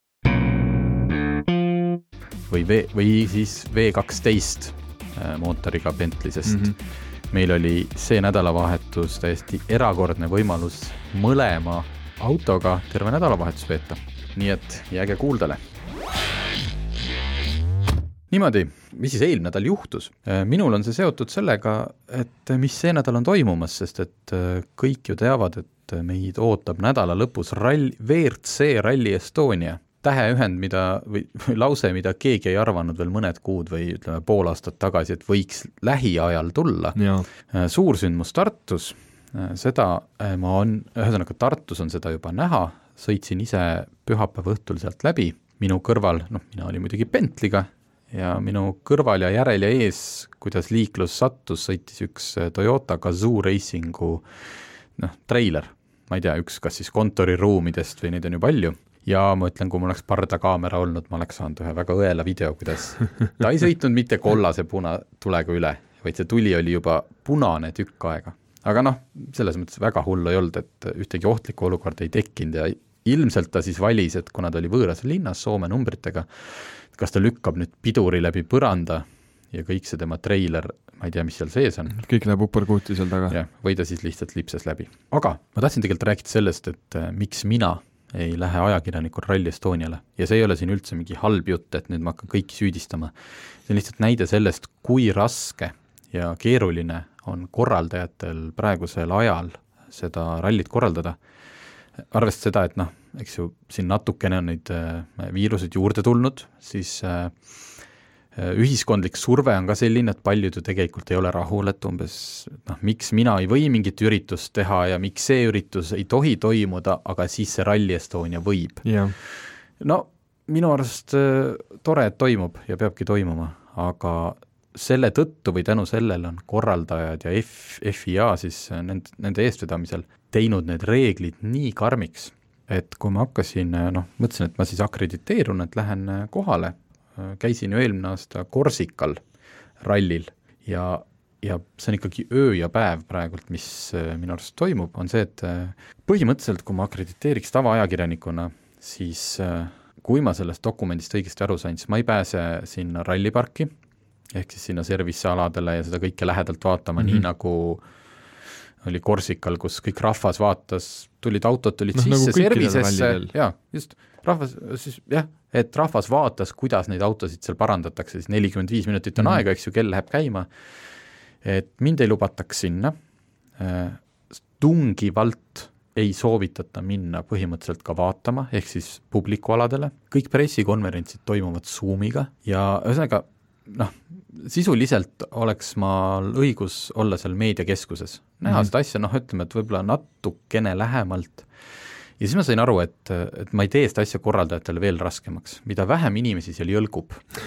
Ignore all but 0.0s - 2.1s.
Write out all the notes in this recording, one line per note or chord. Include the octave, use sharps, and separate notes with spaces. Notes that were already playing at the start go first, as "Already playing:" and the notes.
B1 A#2 C#3
D2
F3